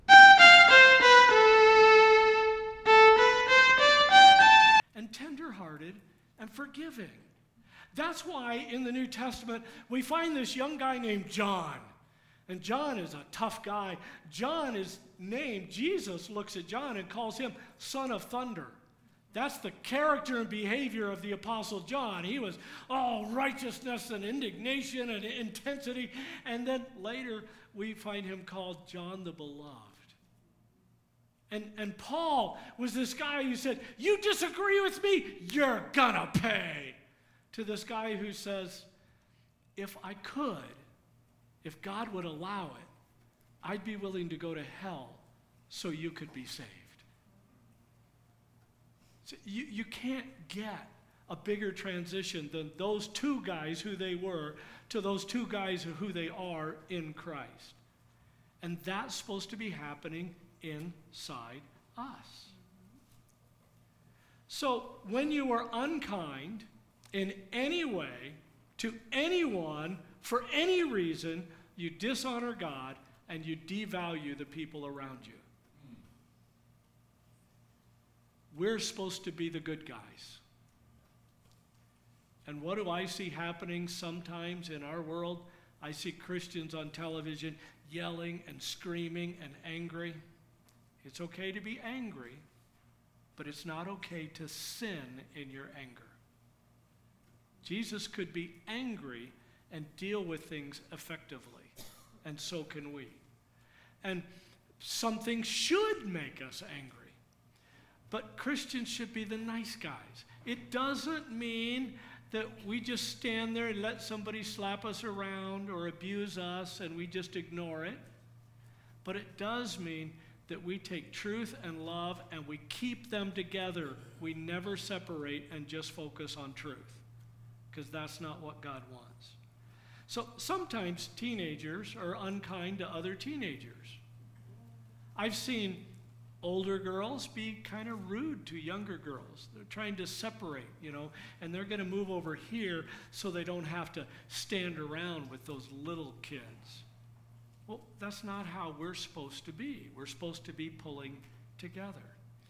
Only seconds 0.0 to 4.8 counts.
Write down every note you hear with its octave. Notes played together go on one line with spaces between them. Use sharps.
G5
F5
C5
B4
A4
A4
B4
C5
D5
G5
A5